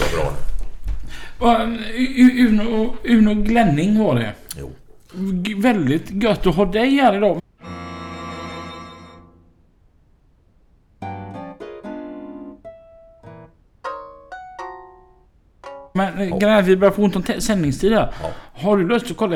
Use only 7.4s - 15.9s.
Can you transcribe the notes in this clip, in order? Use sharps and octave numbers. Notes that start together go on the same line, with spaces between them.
F2 E3 A#3 E4 C6 A#6
G2 F#3 A#3 D4 F#5 G5
F3 C#4 D5 F#5 G5
F4 G#4 A#4 B4 C#5 D#5
G#3 B3 C#4 D4 F4 B4
E5
A#2 E3
D#4 A#4 C5 C#5
F#5
F3 F#4 A#5
G3 C#4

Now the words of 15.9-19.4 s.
Men ja. grejen vi börjar få ont om sändningstid här. Ja. Har du lust att kolla